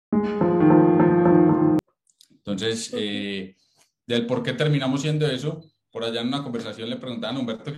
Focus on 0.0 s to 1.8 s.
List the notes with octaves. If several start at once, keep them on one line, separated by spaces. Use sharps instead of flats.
G#3
F3
D#3
F3
F3
F3
D#3
F3
D#3